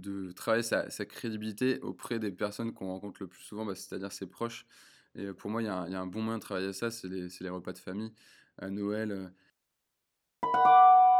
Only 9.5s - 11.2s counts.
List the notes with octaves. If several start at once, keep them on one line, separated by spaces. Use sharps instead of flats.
B5
F#5
D6